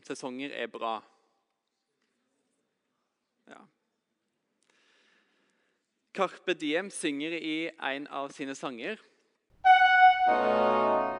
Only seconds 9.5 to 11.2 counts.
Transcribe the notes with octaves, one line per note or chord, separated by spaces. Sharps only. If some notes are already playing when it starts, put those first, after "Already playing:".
F#5
B2 A3 C#4 D#4 F4 F#4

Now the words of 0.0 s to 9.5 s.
Sesonger er bra. Ja. Carpe Diem synger i en av sine sanger